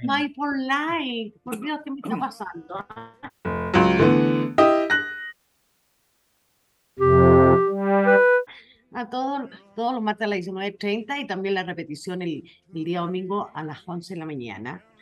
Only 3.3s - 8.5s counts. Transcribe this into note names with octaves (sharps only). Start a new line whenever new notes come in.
F1
C#2 F#3
D3 E3 A3 B3
E4 G4 D#5
F#6 A#6
F2 C3 G4
G3
B4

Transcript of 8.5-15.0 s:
A todos, todos los martes a las 19.30 y también la repetición el, el día domingo a las 11 de la mañana.